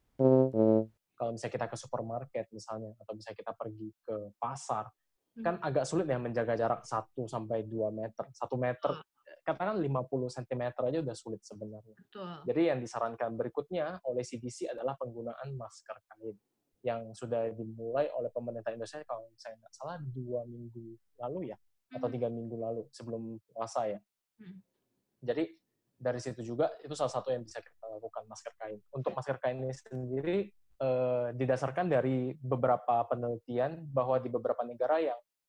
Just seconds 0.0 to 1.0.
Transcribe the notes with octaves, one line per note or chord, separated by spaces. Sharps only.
C3
A2